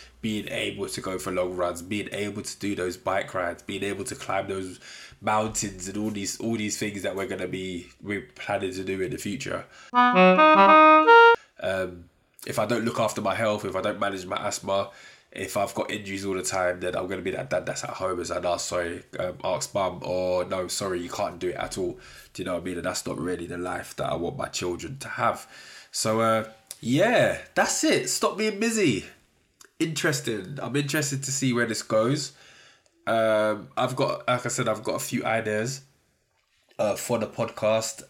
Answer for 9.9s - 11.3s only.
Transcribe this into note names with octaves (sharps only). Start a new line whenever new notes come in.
B3
F#3
D#4
G3
D#4
A#4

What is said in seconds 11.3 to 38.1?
Um, if I don't look after my health, if I don't manage my asthma, if I've got injuries all the time, then I'm going to be that dad that's at home as an ask, sorry, um, ask mum, or no, sorry, you can't do it at all. Do you know what I mean? And that's not really the life that I want my children to have. So, uh, yeah, that's it. Stop being busy. Interesting. I'm interested to see where this goes. Um, I've got, like I said, I've got a few ideas uh, for the podcast.